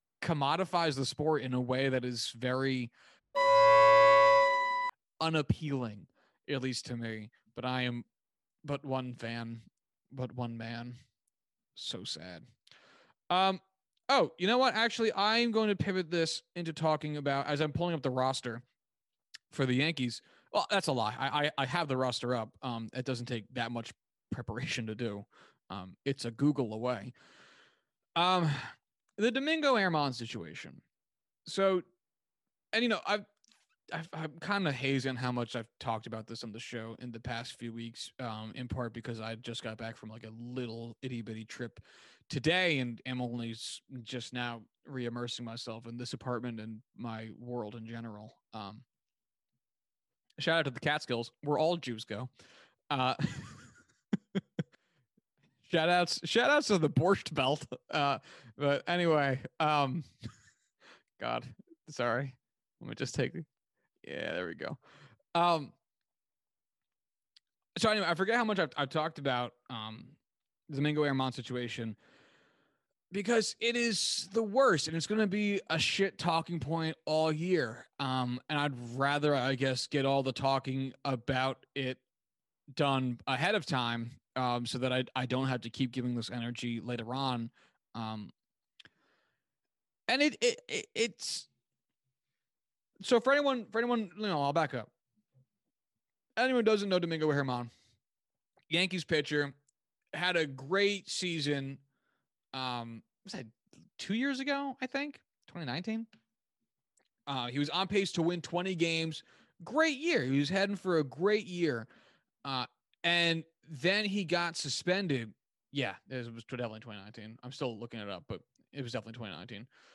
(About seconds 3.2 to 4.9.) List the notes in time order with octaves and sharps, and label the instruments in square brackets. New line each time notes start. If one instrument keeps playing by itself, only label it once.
[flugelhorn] C#5 [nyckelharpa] B5